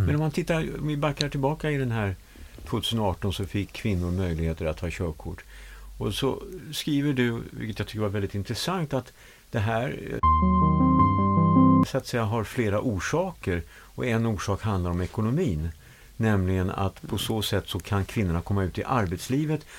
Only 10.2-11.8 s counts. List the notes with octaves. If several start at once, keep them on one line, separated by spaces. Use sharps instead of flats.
D#2 C6
F#3
D#3
C4
G2 C6
G3
E3
C4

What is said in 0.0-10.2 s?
Men om man tittar, om vi backar tillbaka i den här 2018 så fick kvinnor möjligheter att ha körkort. Och så skriver du, vilket jag tycker var väldigt intressant, att det här